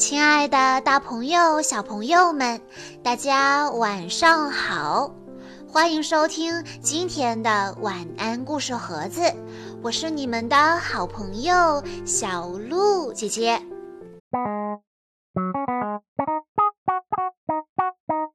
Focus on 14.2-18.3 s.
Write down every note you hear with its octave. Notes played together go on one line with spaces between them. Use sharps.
B3
G#3
F#3
C#4
B3
G#3
C#4
D#4
G#4
F#4
G#4
F#4
D#4
F#4
D#4